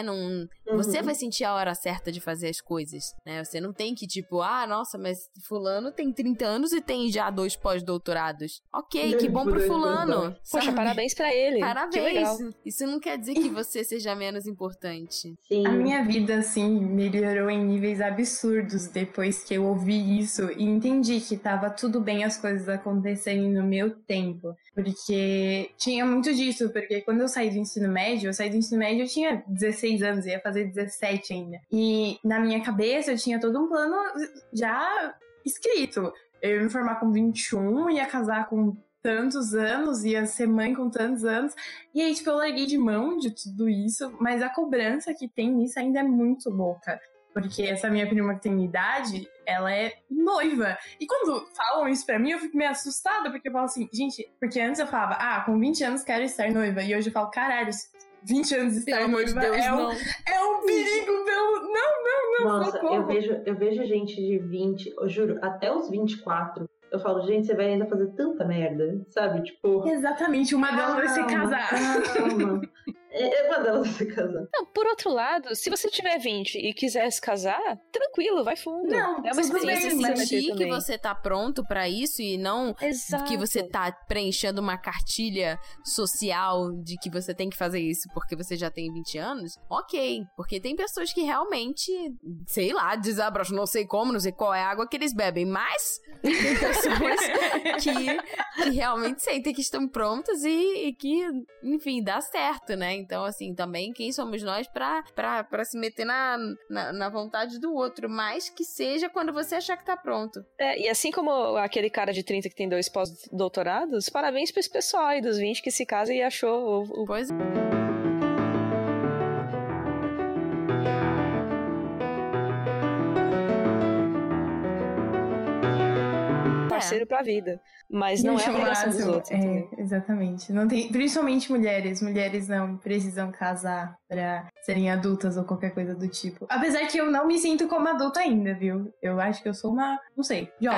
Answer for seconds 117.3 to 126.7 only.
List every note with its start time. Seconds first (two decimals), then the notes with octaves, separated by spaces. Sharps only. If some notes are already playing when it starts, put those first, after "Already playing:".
Already playing: E3
117.39 F#3
117.55 A3
117.72 A2
117.89 A2
118.04 E3
118.21 D4
118.38 A2
118.54 A2
118.71 A3
118.87 D4
119.03 D3
119.20 F#4
119.37 B2
119.53 B3
119.69 E2
119.86 D4
120.03 D4
120.19 F#4
120.36 E3
120.52 E3
120.69 B2
120.85 B3
121.01 E2
121.18 D4
121.34 A3
121.51 D4
121.67 E3
121.84 E3
122.00 B3
122.17 F#4
122.33 B2
122.49 B2
122.66 B3
122.82 D4
122.99 E3
123.16 F#4
123.32 F#3
123.49 A3
123.65 A2
123.81 E4
123.98 E3
124.15 D4
124.31 E2
124.47 E2
124.64 F#3
124.81 B3
124.97 A2
125.13 F#4
125.31 A3
125.47 D4
125.63 B2
125.80 F#4
125.96 B3
126.13 E4
126.29 D3
126.45 D3